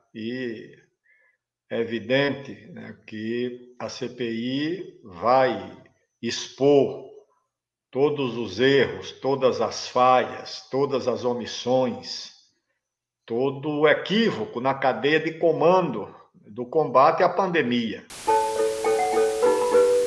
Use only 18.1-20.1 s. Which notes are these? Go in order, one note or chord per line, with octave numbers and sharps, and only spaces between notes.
E4 A4 C#5 A5
E4 A4 C#5
E4 A4 C#5 G5
F#5
E4 A4 C#5 G5
D#4 G4 B4 B5
A#5
B5
D#4 G4 B4